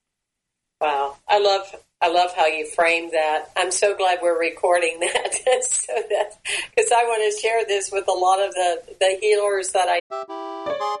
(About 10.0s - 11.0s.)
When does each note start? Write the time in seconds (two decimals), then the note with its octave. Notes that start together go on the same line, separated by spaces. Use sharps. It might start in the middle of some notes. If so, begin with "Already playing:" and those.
10.11 G4 E5
10.29 E4 G4
10.66 C#5 D5
10.80 G#4 C6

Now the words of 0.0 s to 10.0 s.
Wow, I love I love how you frame that. I'm so glad we're recording that, so that because I want to share this with a lot of the the healers that I